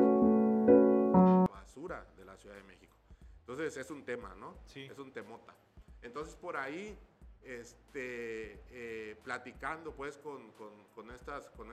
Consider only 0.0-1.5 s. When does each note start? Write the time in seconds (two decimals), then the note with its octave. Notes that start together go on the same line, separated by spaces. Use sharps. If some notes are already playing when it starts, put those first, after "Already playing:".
Already playing: A3 C#4 F#4 B4
0.22 A3
0.68 C#4 F#4 B4
1.14 F#3